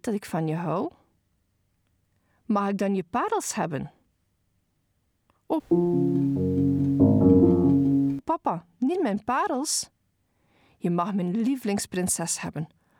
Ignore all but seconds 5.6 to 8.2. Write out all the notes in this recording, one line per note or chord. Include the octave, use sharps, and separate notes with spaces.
F3
C#3
C#3
F#2
C#3
C#3
G#1
F#2
F3
C#3
C#3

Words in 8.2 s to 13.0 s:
papa, niet mijn parels. Je mag mijn lievelingsprinses hebben,